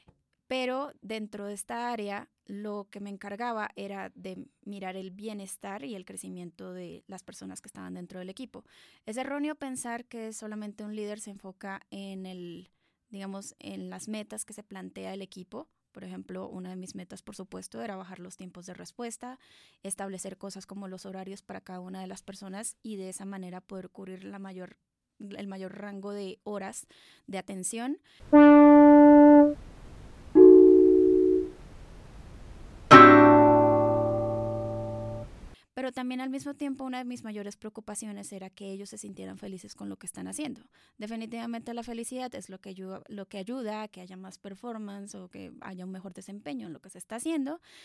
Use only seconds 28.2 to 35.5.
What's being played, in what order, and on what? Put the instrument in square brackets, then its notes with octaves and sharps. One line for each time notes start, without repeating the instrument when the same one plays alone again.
[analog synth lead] D4
[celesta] D#4 F#4 A4
[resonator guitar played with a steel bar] A2 C4 D4 F#4 G4